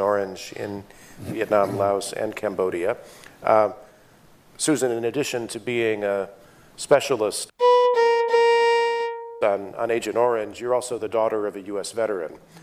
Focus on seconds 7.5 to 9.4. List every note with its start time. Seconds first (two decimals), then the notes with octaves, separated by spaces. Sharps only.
7.61 B4
7.95 A#4
8.30 A#4